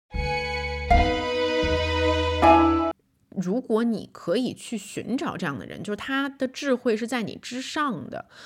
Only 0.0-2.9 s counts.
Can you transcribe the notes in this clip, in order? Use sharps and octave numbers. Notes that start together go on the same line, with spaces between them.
D2 B4 G#5 C#7
F2 B3 D#4 B4 F5
E2
D4 E4 C#5 G#5